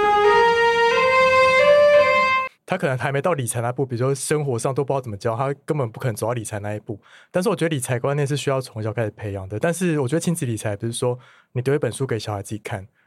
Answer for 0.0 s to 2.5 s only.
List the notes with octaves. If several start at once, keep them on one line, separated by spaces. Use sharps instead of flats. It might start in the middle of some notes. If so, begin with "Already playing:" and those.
Already playing: G#4
A#4
C5
D5
C5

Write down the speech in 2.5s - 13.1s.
他可能还没到理财那步，比如说生活上都不知道怎么教，他根本不可能走到理财那一步。但是我觉得理财观念是需要从小开始培养的。但是我觉得亲子理财不是说你读一本书给小孩自己看